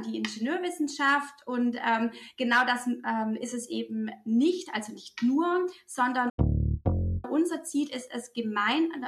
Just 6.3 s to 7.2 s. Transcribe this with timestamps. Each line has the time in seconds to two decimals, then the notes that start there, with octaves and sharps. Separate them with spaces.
6.39 D1
6.86 F1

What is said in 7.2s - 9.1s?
unser Ziel ist es gemein